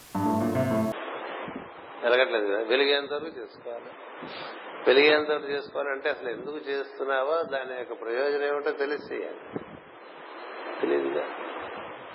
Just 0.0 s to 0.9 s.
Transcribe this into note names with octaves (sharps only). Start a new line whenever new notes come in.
G2
A2
A#2
C3
A2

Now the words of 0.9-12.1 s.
వెలగట్లేదు కదా. వెలిగేంత వరకు చేసుకోవాలి. వెలిగేంత వరకు చేసుకోవాలంటే అసలు ఎందుకు చేస్తున్నావో దాని యొక్క ప్రయోజనం ఏమిటో తెలిసి చేయాలి.